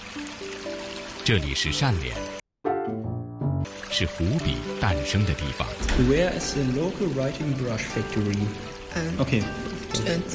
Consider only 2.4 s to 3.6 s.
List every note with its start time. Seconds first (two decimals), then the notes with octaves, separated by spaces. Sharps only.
2.64 F4 G4 A4 F5 F#5
2.87 A2
3.04 A#1
3.41 F#1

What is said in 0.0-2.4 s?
这里是善脸，